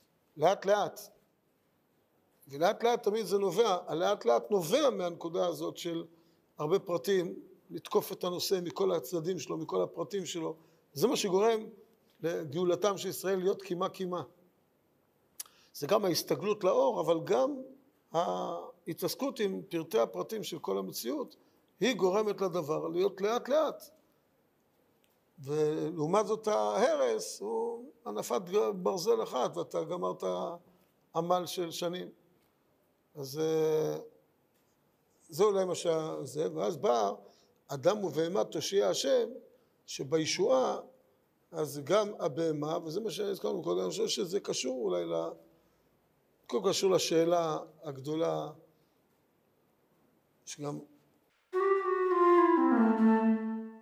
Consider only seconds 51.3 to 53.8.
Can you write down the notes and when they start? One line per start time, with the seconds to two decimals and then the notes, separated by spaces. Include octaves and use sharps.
51.53 F#4
51.60 G4
51.76 G4
51.85 F#4
52.11 F4
52.38 E4
52.57 C4
52.72 A#3
52.77 A3
52.97 A3